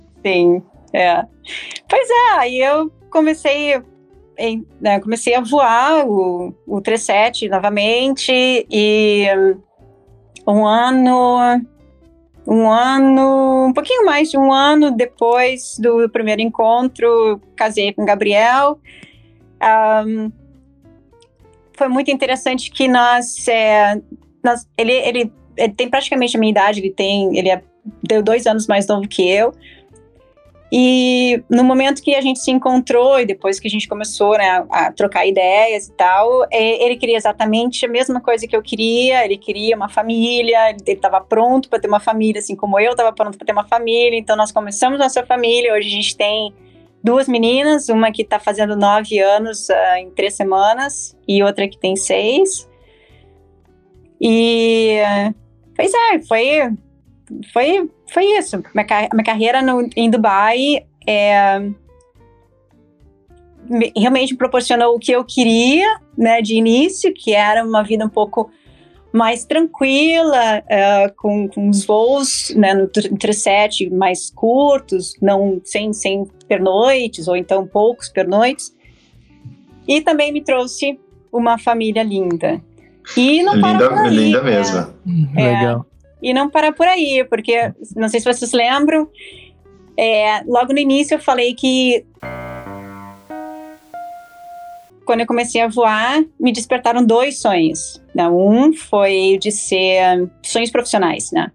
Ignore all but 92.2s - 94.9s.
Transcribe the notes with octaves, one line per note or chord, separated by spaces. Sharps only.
B1 D5 C7
G2
D#4 F#5
F5